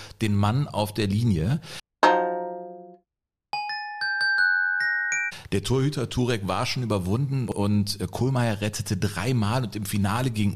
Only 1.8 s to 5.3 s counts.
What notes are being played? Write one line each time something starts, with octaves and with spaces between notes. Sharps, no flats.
F3 F#3 D#4
G#5
A6
G6
G6
F#6
A#6
D7